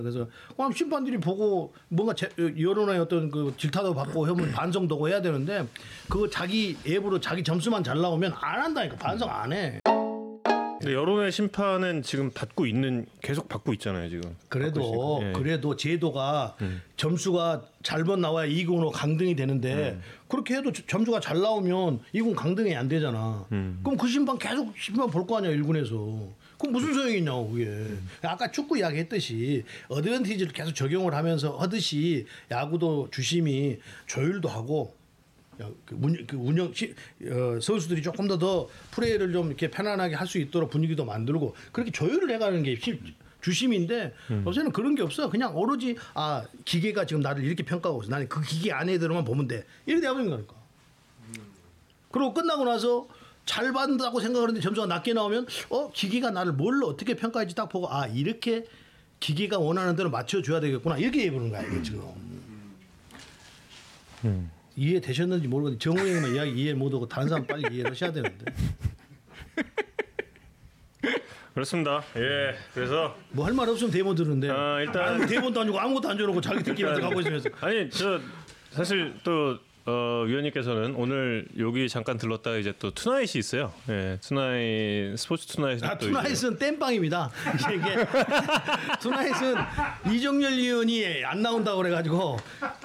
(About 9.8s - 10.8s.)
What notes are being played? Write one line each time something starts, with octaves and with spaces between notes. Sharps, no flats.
A3 C#4 A#5
A#3 D#4 G#4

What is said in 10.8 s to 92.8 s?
근데 여론의 심판은 지금 받고 있는 계속 받고 있잖아요 지금. 그래도. 예. 그래도 제도가 점수가 잘못 나와야 2군으로 강등이 되는데 그렇게 해도 저- 점수가 잘 나오면 2군 강등이 안 되잖아. 그럼 그 심판 계속 심판 볼 거 아니야 1군에서. 그럼 무슨 소용이 있냐고 그게. 아까 축구 이야기 했듯이 어드밴티지를 계속 적용을 하면서 하듯이 야구도 주심이 조율도 하고 야, 그 문- 그 운영 시, 어, 선수들이 조금 더더 플레이를 좀 이렇게 편안하게 할 수 있도록 분위기도 만들고 그렇게 조율을 해가는 게 시- 주심인데 요새는 그런 게 없어. 그냥 오로지 아 기계가 지금 나를 이렇게 평가하고 있어. 나는 그 기계 안에 들어만 보면 돼. 이렇게 돼버린 거니까. 그리고 끝나고 나서 잘 받는다고 생각하는데 점수가 낮게 나오면 어 기계가 나를 뭘로 어떻게 평가할지 딱 보고 아 이렇게 기계가 원하는 대로 맞춰줘야 되겠구나 이렇게 해보는 거야 이게 지금. 이해 되셨는지 모르겠는데 정우 형님은 이야기 이해 못하고 다른 사람 빨리 이해를 하셔야 되는데 그렇습니다. 예. 그래서 뭐 할 말 없으면 대본 들는데 아, 일단- 아니, 대본도 아니고 아무것도 안 줘놓고 자기 듣기만 하고 있으면서 아니 저 사실 또 어, 위원님께서는 오늘 여기 잠깐 들렀다가 이제 또 투나잇이 있어요. 예, 투나잇 스포츠 투나잇. 아, 투나잇은 땜빵입니다. 이게 투나잇은 이종열 위원이 안 나온다고 그래가지고